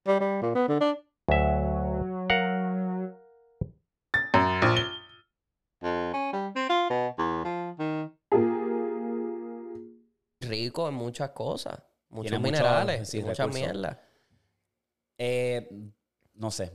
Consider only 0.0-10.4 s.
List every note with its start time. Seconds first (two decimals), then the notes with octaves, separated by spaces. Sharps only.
0.07 G3
0.21 G3
0.42 A#2
0.55 B3
0.69 D3
0.80 D4
1.29 D2 F#3 E5
2.30 A#4 F5 F#5
4.14 A6
4.34 F#2
4.62 A#1
4.77 G7
5.83 F2
6.14 C#4
6.33 G3
6.56 C4
6.69 F4
6.90 B2
7.18 E2
7.44 F3
7.79 D#3
8.32 A#3 F4 G4 G#4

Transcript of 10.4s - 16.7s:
rico en muchas cosas. Muchos Tiene mucho- minerales sí, y muchas mierdas. Eh, no sé.